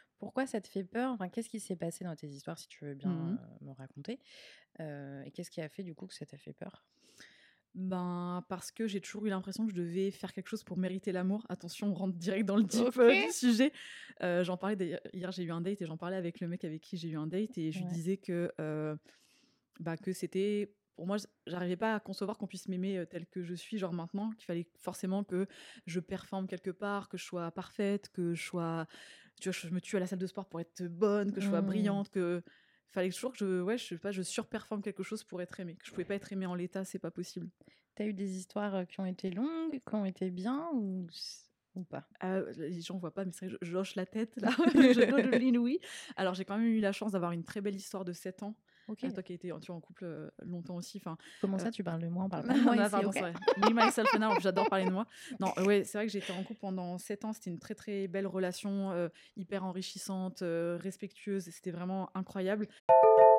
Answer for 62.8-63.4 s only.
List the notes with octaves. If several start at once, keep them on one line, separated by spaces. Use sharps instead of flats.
C5 E5 A5
A4
C5 E5 A5